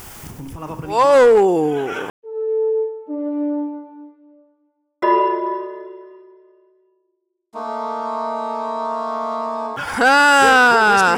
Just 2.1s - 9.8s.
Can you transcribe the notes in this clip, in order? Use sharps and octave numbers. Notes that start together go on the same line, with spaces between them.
A4
D4
F4 F#4 A4 D5 D#5 B5
A3 A#3 D#4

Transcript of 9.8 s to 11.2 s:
Ah!